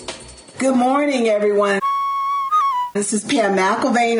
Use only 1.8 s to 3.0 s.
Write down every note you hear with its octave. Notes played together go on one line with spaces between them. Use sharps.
C#6
D#6
C#6
B5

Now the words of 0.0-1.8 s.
Good morning, everyone.